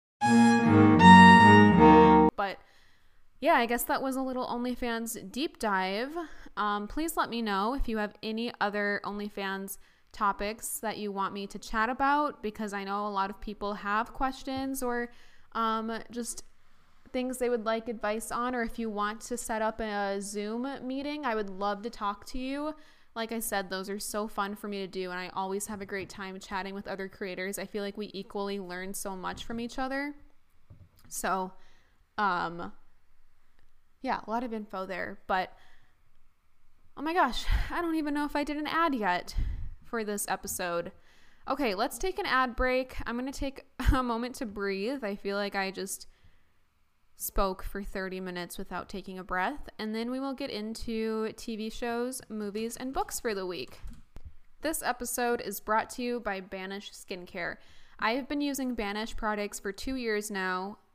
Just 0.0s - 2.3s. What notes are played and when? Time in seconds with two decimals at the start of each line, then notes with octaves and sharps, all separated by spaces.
0.24 A#2 G#5
0.29 A#3
0.62 G#2 D#3 A#3
0.99 F#2 F#3 A#3 A#5
1.38 G#2 G#3
1.75 D#2 D#3 F#3 A#3